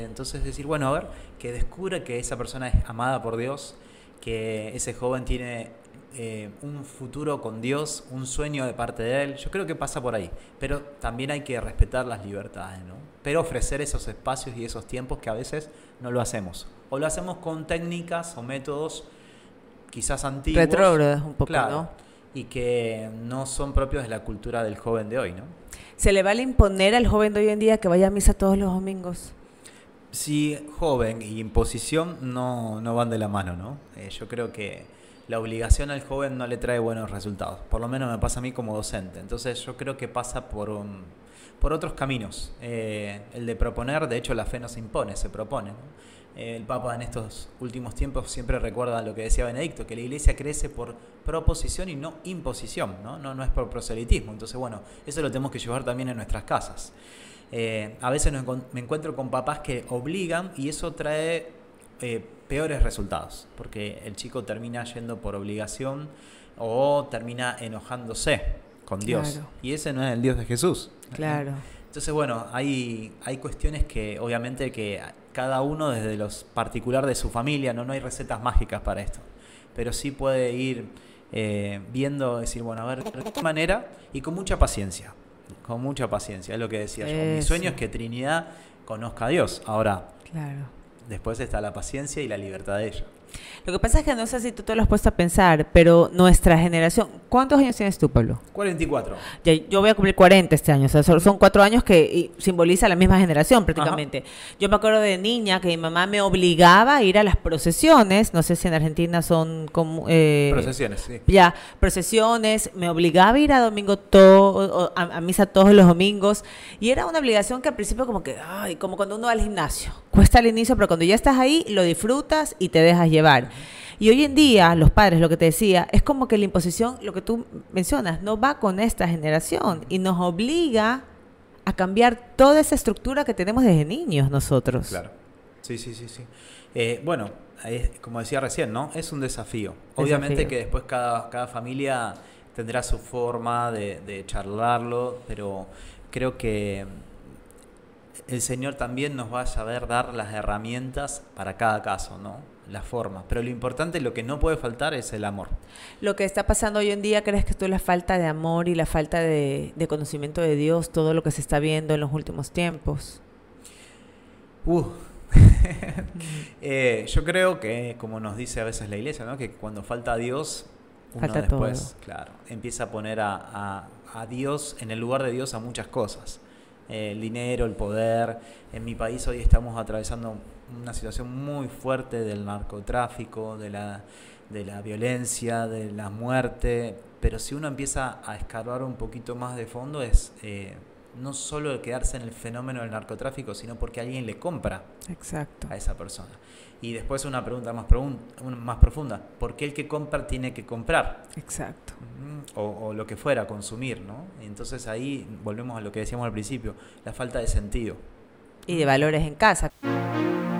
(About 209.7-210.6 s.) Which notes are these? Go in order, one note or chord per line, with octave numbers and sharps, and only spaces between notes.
A#2 F3 C#4
A#2 F3 D#4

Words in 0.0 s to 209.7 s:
Entonces decir, bueno, a ver, que descubra que esa persona es amada por Dios, que ese joven tiene eh, un futuro con Dios, un sueño de parte de Él. Yo creo que pasa por ahí. Pero también hay que respetar las libertades, ¿no? Pero ofrecer esos espacios y esos tiempos que a veces no lo hacemos. O lo hacemos con técnicas o métodos quizás antiguos. Retrógrados un poco, ¿no? Y que no son propios de la cultura del joven de hoy, ¿no? ¿Se le vale imponer al joven de hoy en día que vaya a misa todos los domingos? Sí, joven y imposición no, no van de la mano, ¿no? Eh, yo creo que la obligación al joven no le trae buenos resultados. Por lo menos me pasa a mí como docente. Entonces yo creo que pasa por, un, por otros caminos. Eh, el de proponer, de hecho la fe no se impone, se propone. El Papa en estos últimos tiempos siempre recuerda lo que decía Benedicto, que la iglesia crece por proposición y no imposición, ¿no? No, no es por proselitismo. Entonces, bueno, eso lo tenemos que llevar también en nuestras casas. Eh, a veces me encuentro con papás que obligan y eso trae eh, peores resultados, porque el chico termina yendo por obligación o termina enojándose con Dios. Y ese no es el Dios de Jesús. Claro. Entonces, bueno, hay, hay cuestiones que obviamente que cada uno desde los particular de su familia, no, no hay recetas mágicas para esto, pero sí puede ir eh, viendo, decir, bueno, a ver, de qué manera y con mucha paciencia, con mucha paciencia, es lo que decía yo. Mi sueño es que Trinidad conozca a Dios. Ahora, claro. después está la paciencia y la libertad de ella. Lo que pasa es que no sé si tú te lo has puesto a pensar, pero nuestra generación, ¿cuántos años tienes tú, Pablo? 44. yo voy a cumplir 40 este año, o sea, son cuatro años que simboliza la misma generación prácticamente. Yo me acuerdo de niña que mi mamá me obligaba a ir a las procesiones, no sé si en Argentina son como... Eh, procesiones, sí. Ya, procesiones, me obligaba a ir a domingo todo, a, misa todos los domingos, y era una obligación que al principio como que, ay, como cuando uno va al gimnasio, cuesta al inicio, pero cuando ya estás ahí, lo disfrutas y te dejas llevar. Y hoy en día, los padres, lo que te decía, es como que la imposición, lo que tú mencionas, no va con esta generación y nos obliga a cambiar toda esa estructura que tenemos desde niños nosotros. Claro. Sí, sí, sí, sí. Eh, bueno, como decía recién, ¿no? Es un desafío. Obviamente que después cada, cada familia tendrá su forma de, de charlarlo, pero creo que el Señor también nos va a saber dar las herramientas para cada caso, ¿no? La forma. Pero lo importante, lo que no puede faltar es el amor. Lo que está pasando hoy en día, ¿crees que tú la falta de amor y la falta de, conocimiento de Dios, todo lo que se está viendo en los últimos tiempos? Uh. Eh, yo creo que, como nos dice a veces la iglesia, ¿no? que cuando falta Dios, uno después, claro, empieza a poner a, a Dios en el lugar de Dios a muchas cosas. el dinero, el poder. En mi país hoy estamos atravesando una situación muy fuerte del narcotráfico, de la, de la violencia, de la muerte, pero si uno empieza a escarbar un poquito más de fondo es eh, no solo quedarse en el fenómeno del narcotráfico, sino porque alguien le compra Exacto. a esa persona. Y después una pregunta más, más profunda, ¿por qué el que compra tiene que comprar? Exacto. O, o, lo que fuera, consumir, ¿no? Entonces ahí volvemos a lo que decíamos al principio, la falta de sentido y de valores en casa.